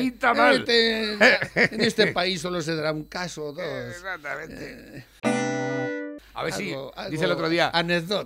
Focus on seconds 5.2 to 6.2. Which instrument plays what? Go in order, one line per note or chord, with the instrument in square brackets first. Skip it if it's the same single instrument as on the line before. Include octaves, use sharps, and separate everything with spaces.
[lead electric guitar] C3 [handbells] A3 B3 [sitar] D4 [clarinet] B4